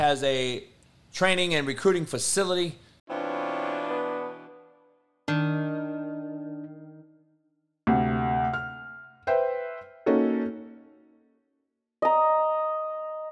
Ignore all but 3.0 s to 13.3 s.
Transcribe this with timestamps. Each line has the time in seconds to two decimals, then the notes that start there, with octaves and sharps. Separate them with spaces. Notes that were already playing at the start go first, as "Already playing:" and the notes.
3.10 B2 E3 C4 D4 F4 C#5
3.90 B3
5.28 D#3 D4
7.87 D2 C3
8.53 F6
9.27 B4 C5 E5 G5
10.06 A#3 C#4 D#4 F#4 A4
12.02 D#5 A#5